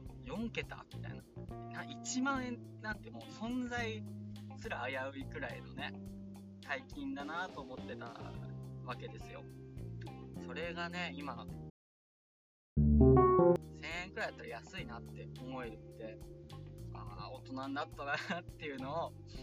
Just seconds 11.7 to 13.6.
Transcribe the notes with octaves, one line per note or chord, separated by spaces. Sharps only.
D2
C3
F#4
F3